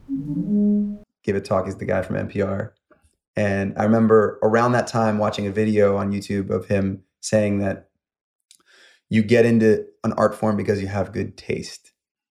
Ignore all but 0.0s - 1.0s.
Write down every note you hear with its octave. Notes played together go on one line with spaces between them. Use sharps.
C#4
D#3
D4
F3
G#3